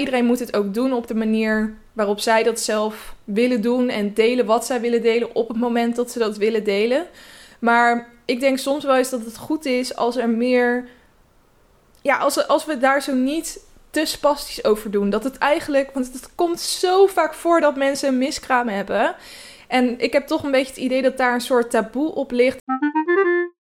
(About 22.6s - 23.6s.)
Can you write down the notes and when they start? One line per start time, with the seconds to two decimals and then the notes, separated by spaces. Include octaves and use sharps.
22.69 C4
22.82 D4
22.95 D#4
23.08 F4
23.16 G4
23.24 F4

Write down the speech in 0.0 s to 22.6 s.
Iedereen moet het ook doen op de manier waarop zij dat zelf willen doen en delen wat zij willen delen op het moment dat ze dat willen delen. Maar ik denk soms wel eens dat het goed is als er meer. Ja, als, als we daar zo niet te spastisch over doen. Dat het eigenlijk. Want het komt zo vaak voor dat mensen een miskraam hebben. En ik heb toch een beetje het idee dat daar een soort taboe op ligt.